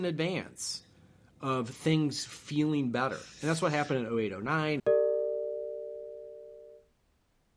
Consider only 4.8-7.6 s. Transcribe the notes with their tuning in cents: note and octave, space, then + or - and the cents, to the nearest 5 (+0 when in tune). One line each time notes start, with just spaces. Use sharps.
G4 +0 A#4 -45 D5 +15